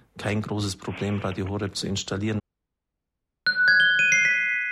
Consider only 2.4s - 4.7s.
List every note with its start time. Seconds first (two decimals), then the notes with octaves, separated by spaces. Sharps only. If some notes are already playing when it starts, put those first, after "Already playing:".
3.47 F#6
3.68 G#6
3.80 G7
3.99 D#7
4.12 C7
4.25 B6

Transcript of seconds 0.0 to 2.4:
kein großes Problem, Radio Horeb zu installieren.